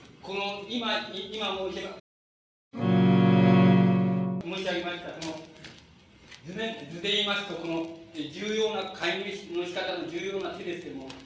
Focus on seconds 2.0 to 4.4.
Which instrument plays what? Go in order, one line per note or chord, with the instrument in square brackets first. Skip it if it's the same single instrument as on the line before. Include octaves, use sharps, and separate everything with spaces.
[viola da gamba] A#2 C#3 F#3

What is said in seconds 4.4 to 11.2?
上げました、その図で図で言いますと、この重要な介入の仕方の重要な手ですけども、